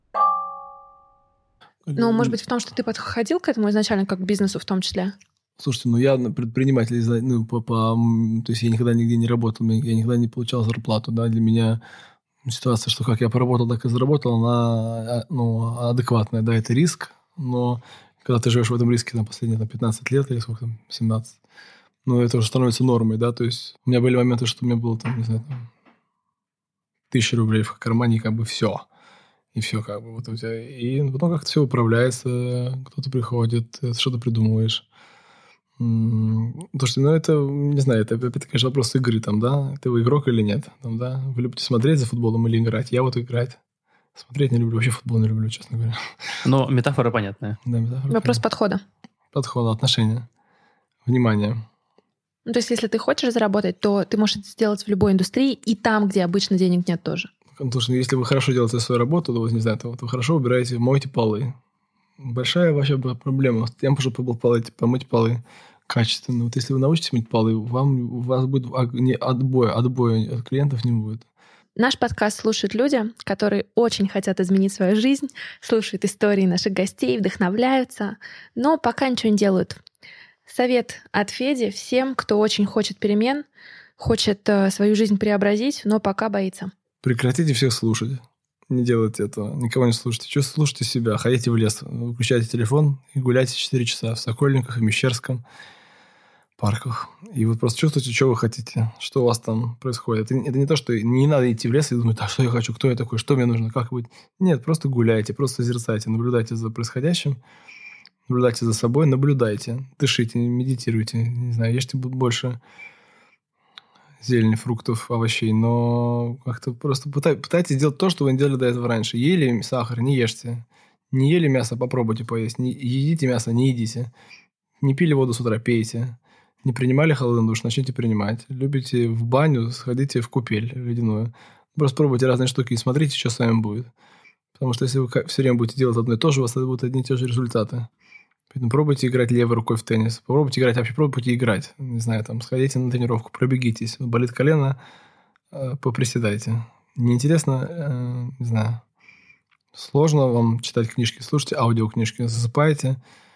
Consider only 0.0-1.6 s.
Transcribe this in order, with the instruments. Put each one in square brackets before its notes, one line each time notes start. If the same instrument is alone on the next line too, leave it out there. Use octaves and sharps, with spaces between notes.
[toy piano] C#5 G5 G#5 C#6 D6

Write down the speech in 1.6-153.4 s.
Ну, может быть, в том, что ты подходил к этому изначально как к бизнесу в том числе. Слушайте, ну я предприниматель, из- ну, по, по- то есть я никогда нигде не работал, я никогда не получал зарплату, да, для меня ситуация, что как я поработал, так и заработал, она а, ну, адекватная, да, это риск, но когда ты живешь в этом риске там, последние там, 15 лет или сколько там, 17, ну, это уже становится нормой, да, то есть у меня были моменты, что у меня было там, не знаю, там, тысяча рублей в кармане, и как бы все. И все как бы вот у тебя. И потом как-то все управляется, кто-то приходит, ты что-то придумываешь. Слушайте, ну это, не знаю, это опять, конечно, вопрос игры там, да? Ты вы игрок или нет? Там, да? Вы любите смотреть за футболом или играть? Я вот играть. Смотреть не люблю, вообще футбол не люблю, честно говоря. Но метафора понятная. Да, метафора. Вопрос подхода. Подхода, отношения, внимание. Ну, то есть, если ты хочешь заработать, то ты можешь это сделать в любой индустрии и там, где обычно денег нет тоже. Потому что если вы хорошо делаете свою работу, то, вот, не знаю, то вот вы хорошо убираете, моете полы. Большая вообще проблема. Я могу побыл полы, помыть полы качественно. Вот если вы научитесь мыть полы, вам, у вас будет не отбоя, отбоя от клиентов не будет. Наш подкаст слушают люди, которые очень хотят изменить свою жизнь, слушают истории наших гостей, вдохновляются, но пока ничего не делают. Совет от Феди всем, кто очень хочет перемен, хочет э, свою жизнь преобразить, но пока боится. Прекратите всех слушать. Не делайте этого. Никого не слушайте. Что слушайте себя? Ходите в лес, выключайте телефон и гуляйте 4 часа в Сокольниках и Мещерском парках. И вот просто чувствуйте, что вы хотите, что у вас там происходит. Это, это не то, что не надо идти в лес и думать, а что я хочу, кто я такой, что мне нужно, как быть. Нет, просто гуляйте, просто созерцайте, наблюдайте за происходящим, наблюдайте за собой, наблюдайте, дышите, медитируйте, не знаю, ешьте больше зелени, фруктов, овощей, но как-то просто пытай- пытайтесь делать то, что вы не делали до этого раньше. Ели сахар, не ешьте. Не ели мясо, попробуйте поесть. Не едите мясо, не едите. Не пили воду с утра, пейте. Не принимали холодный душ, начните принимать. Любите в баню, сходите в купель ледяную. Просто пробуйте разные штуки и смотрите, что с вами будет. Потому что если вы все время будете делать одно и то же, у вас будут одни и те же результаты. Поэтому пробуйте играть левой рукой в теннис. Попробуйте играть, вообще пробуйте играть. Не знаю, там, сходите на тренировку, пробегитесь. Болит колено, э, поприседайте. Неинтересно, э, не знаю, сложно вам читать книжки, слушайте аудиокнижки, засыпайте,